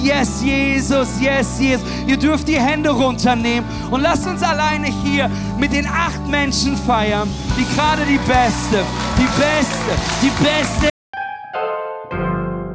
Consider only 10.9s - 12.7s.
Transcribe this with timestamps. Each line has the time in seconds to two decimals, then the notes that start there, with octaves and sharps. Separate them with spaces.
11.13 G5 G#5
11.54 A4 C5 D#5 F5 F#5
12.11 G1 F3 C5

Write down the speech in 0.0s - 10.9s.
Yes, Jesus, yes, Jesus. Ihr dürft die Hände runternehmen und lasst uns alleine hier mit den acht Menschen feiern, die gerade die beste, die beste, die beste